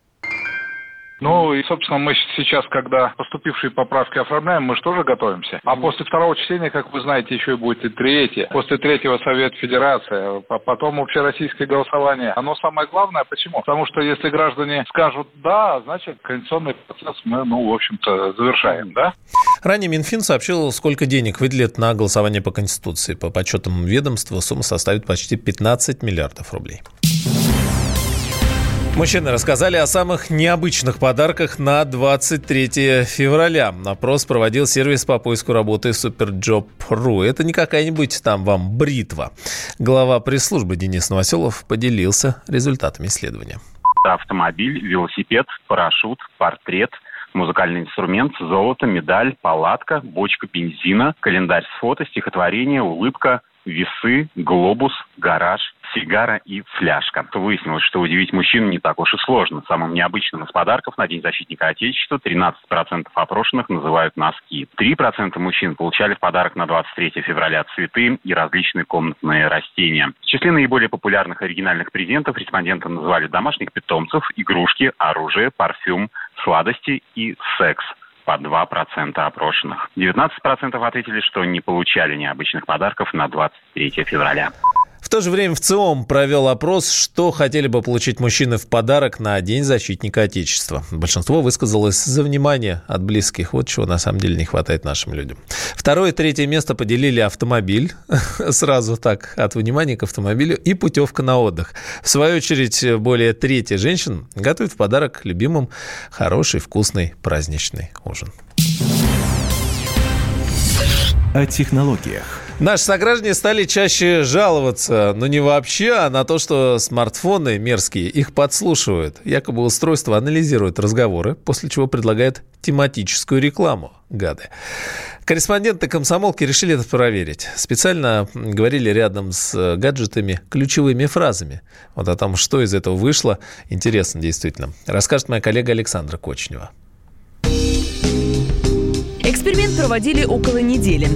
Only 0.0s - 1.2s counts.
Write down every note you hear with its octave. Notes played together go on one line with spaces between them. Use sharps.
C7
D7
C#7
G6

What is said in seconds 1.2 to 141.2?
Ну и, собственно, мы сейчас, когда поступившие поправки оформляем, мы же тоже готовимся. А после второго чтения, как вы знаете, еще и будет и третье. После третьего Совет Федерации, а потом общероссийский общероссийское голосование, оно самое главное. Почему? Потому что если граждане скажут «да», значит, конституционный процесс мы, ну, в общем-то, завершаем, да? Ранее Минфин сообщил, сколько денег выделит на голосование по Конституции. По подсчетам ведомства сумма составит почти 15 миллиардов рублей. Мужчины рассказали о самых необычных подарках на 23 февраля. Опрос проводил сервис по поиску работы Superjob.ru. Это не какая-нибудь там вам бритва. Глава пресс-службы Денис Новоселов поделился результатами исследования. Автомобиль, велосипед, парашют, портрет– музыкальный инструмент, золото, медаль, палатка, бочка бензина, календарь с фото, стихотворение, улыбка, весы, глобус, гараж, сигара и фляжка. Выяснилось, что удивить мужчин не так уж и сложно. Самым необычным из подарков на День защитника Отечества 13% опрошенных называют носки. 3% мужчин получали в подарок на 23 февраля цветы и различные комнатные растения. В числе наиболее популярных оригинальных презентов респонденты называли домашних питомцев, игрушки, оружие, парфюм, сладости и секс по 2% опрошенных. 19% ответили, что не получали необычных подарков на 23 февраля. В то же время в ЦИОМ провел опрос, что хотели бы получить мужчины в подарок на День защитника Отечества. Большинство высказалось за внимание от близких. Вот чего на самом деле не хватает нашим людям. Второе и третье место поделили автомобиль. Сразу так, от внимания к автомобилю. И путевка на отдых. В свою очередь, более трети женщин готовят в подарок любимым хороший, вкусный праздничный ужин. О технологиях. Наши сограждане стали чаще жаловаться, но не вообще, а на то, что смартфоны мерзкие их подслушивают. Якобы устройство анализирует разговоры, после чего предлагает тематическую рекламу. Гады. Корреспонденты комсомолки решили это проверить. Специально говорили рядом с гаджетами ключевыми фразами. Вот о том, что из этого вышло, интересно действительно. Расскажет моя коллега Александра Кочнева. Эксперимент проводили около недели.